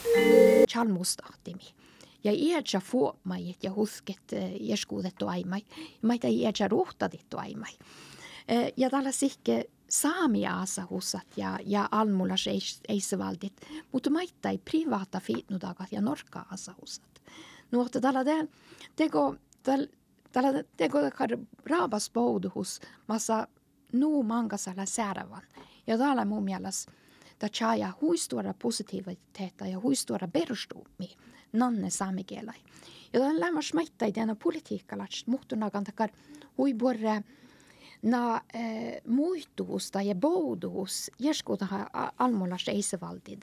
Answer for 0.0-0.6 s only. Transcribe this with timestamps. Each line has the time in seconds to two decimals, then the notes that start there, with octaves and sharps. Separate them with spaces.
0.05 A#4
0.14 G3 A#3 D4 A4
0.32 C5
0.48 C#5